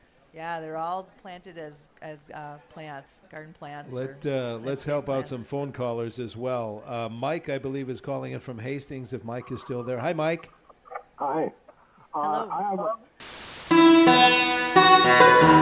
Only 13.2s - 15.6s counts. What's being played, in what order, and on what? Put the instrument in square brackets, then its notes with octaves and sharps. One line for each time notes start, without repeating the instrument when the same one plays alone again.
[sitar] E4
B3
F#4
B2
B4
D#2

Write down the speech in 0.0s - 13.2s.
Yeah, they're all planted as as uh, plants, garden plants. Let uh, let's landscape help out some phone callers as well. Uh, Mike, I believe, is calling in from Hastings. If Mike is still there, hi, Mike. Hi. Uh, I have a